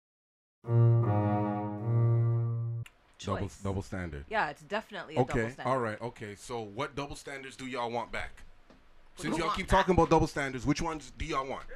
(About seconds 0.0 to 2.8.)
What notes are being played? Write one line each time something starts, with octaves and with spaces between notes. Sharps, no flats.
A#2
G#2
A#2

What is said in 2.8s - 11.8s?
choice. double standard. Yeah, it's definitely a double Okay, standard. all right, okay. So what double standards do y'all want back? Since y'all want keep talking about double standards, which ones do y'all want?